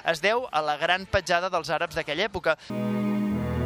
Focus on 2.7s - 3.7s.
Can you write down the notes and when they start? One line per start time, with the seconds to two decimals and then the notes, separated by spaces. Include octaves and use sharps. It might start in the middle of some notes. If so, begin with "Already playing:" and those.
Already playing: B2 G#3 D#4
3.32 E2 B2 A3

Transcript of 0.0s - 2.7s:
es deu a la gran petjada dels àrabs d'aquella època.